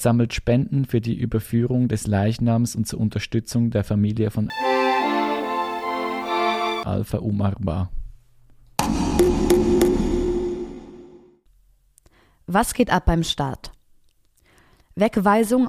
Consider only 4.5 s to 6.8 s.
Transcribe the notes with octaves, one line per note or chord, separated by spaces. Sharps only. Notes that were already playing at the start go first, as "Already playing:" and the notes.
Already playing: A5
C4 G4
A3 D4 F4 A4
C4 F4 A4 A5
A3 C4 F4 C6
A3 F4 A4 D6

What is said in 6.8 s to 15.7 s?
Alpha Umar Ba. Was geht ab beim Staat? Wegweisung